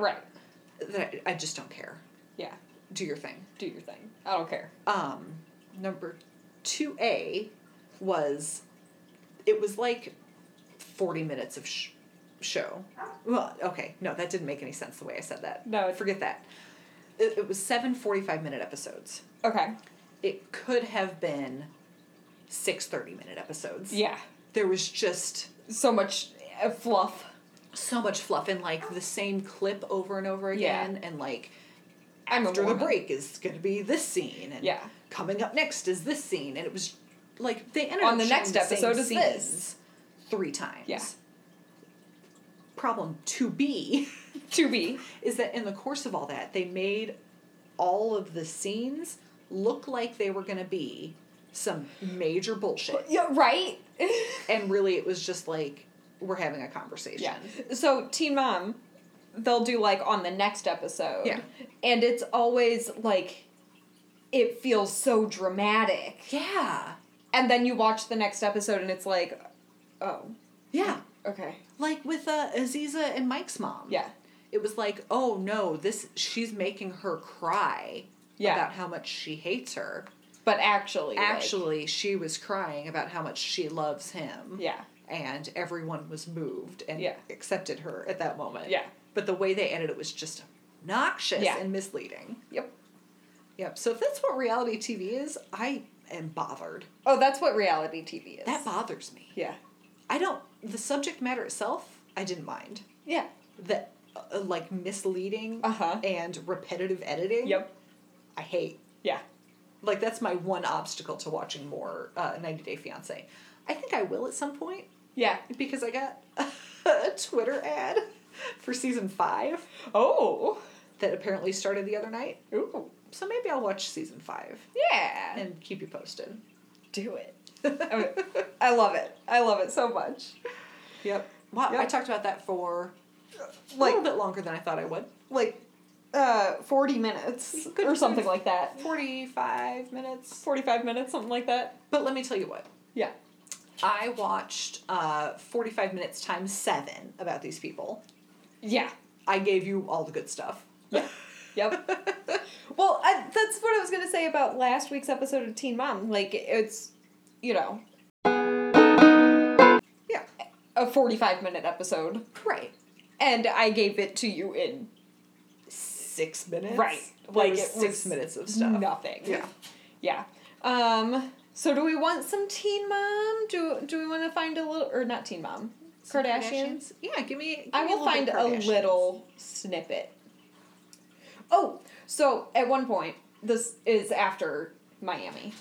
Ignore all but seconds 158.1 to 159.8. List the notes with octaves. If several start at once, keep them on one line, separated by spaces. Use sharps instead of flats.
B3 G#4
B3 D#4 A4
B3 D#4
B3 F4 A4 C5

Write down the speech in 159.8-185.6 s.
Yeah. a forty-five minute episode, Right. and I gave it to you in Six minutes. right, like it six minutes of stuff. Nothing. Yeah. Yeah. Um. So, do we want some Teen Mom? Do Do we want to find a little, or not Teen Mom? Some Kardashians. Yeah, give me. Give I me will a find a little snippet. Oh, so at one point, this is after Miami.